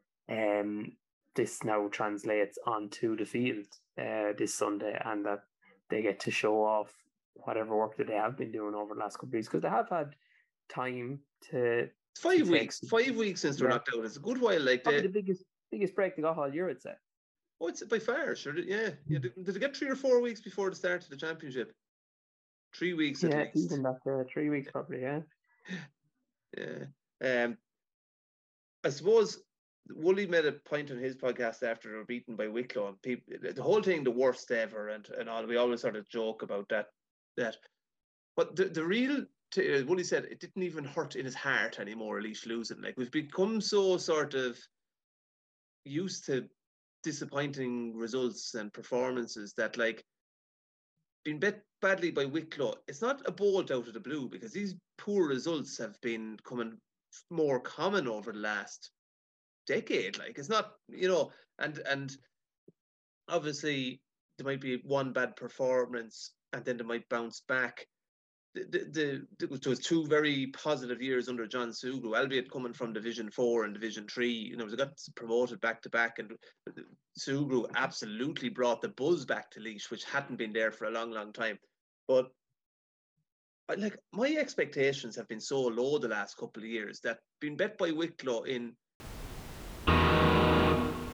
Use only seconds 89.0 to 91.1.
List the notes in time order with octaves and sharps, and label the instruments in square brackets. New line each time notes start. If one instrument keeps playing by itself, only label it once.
[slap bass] E2 [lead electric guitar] B2 D#3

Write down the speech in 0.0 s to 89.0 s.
um, this now translates onto the field uh, this Sunday and that they get to show off whatever work that they have been doing over the last couple of weeks because they have had time to five to weeks five weeks since they're yeah. knocked out it's a good while like they, the biggest biggest break they got all year I'd say. Oh it's by far sure yeah. Yeah did, did they get three or four weeks before the start of the championship? Three weeks yeah even that uh, three weeks probably yeah. Yeah. Um I suppose Wooly made a point on his podcast after they were beaten by Wicklow, and people, the whole thing, the worst ever, and, and all. We always sort of joke about that. That, but the the real t- uh, Wooly said it didn't even hurt in his heart anymore. At least losing, like we've become so sort of used to disappointing results and performances that like being bet badly by Wicklow. It's not a bolt out of the blue because these poor results have been coming more common over the last decade. Like it's not, you know, and and obviously there might be one bad performance and then they might bounce back. The, the, the, there was two very positive years under John Sugrue, albeit coming from Division Four and Division Three. You know, they got promoted back to back, and Sugrue absolutely brought the buzz back to Laois, which hadn't been there for a long, long time. But like my expectations have been so low the last couple of years that being bet by Wicklow in